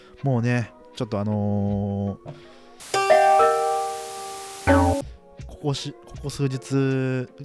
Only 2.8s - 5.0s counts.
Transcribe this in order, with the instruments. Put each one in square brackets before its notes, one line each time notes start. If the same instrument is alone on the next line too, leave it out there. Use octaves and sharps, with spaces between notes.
[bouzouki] G4
[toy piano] D#5 F5 F#5
A#4 D#5
[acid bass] F2 [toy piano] C#4 D#4 C#5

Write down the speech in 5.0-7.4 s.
ここし、ここ数日